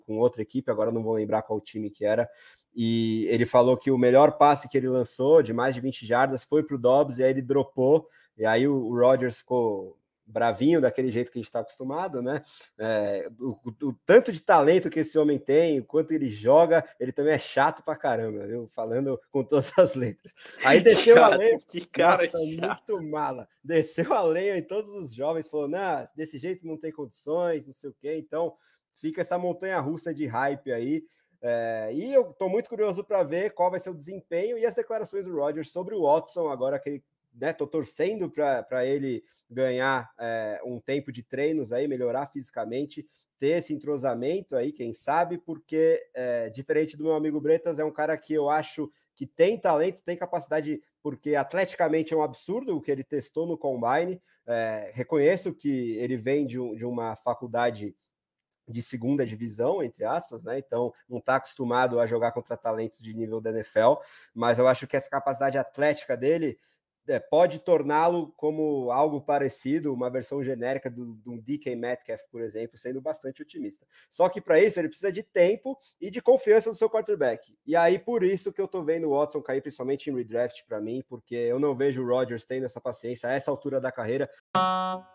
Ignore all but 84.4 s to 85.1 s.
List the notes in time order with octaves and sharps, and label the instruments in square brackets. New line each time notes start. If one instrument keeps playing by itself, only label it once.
[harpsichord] F#3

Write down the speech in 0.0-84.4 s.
com outra equipe, agora não vou lembrar qual time que era, e ele falou que o melhor passe que ele lançou, de mais de 20 jardas, foi para o Dobbs, e aí ele dropou, e aí o, o Rodgers ficou bravinho, daquele jeito que a gente está acostumado, né? É, o, o, tanto de talento que esse homem tem, o quanto ele joga, ele também é chato pra caramba, viu? Falando com todas as letras. Aí desceu a lenha, que cara nossa, muito mala. Desceu a lenha em todos os jovens, falou: não, desse jeito não tem condições, não sei o quê. Então fica essa montanha russa de hype aí. É, e eu estou muito curioso para ver qual vai ser o desempenho e as declarações do Rogers sobre o Watson, agora que né, tô torcendo para ele ganhar é, um tempo de treinos aí, melhorar fisicamente, ter esse entrosamento aí, quem sabe, porque é, diferente do meu amigo Bretas, é um cara que eu acho que tem talento, tem capacidade, porque atleticamente é um absurdo o que ele testou no Combine. É, reconheço que ele vem de, de uma faculdade de segunda divisão, entre aspas, né? Então não está acostumado a jogar contra talentos de nível da NFL, mas eu acho que essa capacidade atlética dele é, pode torná-lo como algo parecido, uma versão genérica do, do DK Metcalf, por exemplo, sendo bastante otimista. Só que para isso ele precisa de tempo e de confiança do seu quarterback. E aí por isso que eu estou vendo o Watson cair principalmente em redraft para mim, porque eu não vejo o Rodgers tendo essa paciência a essa altura da carreira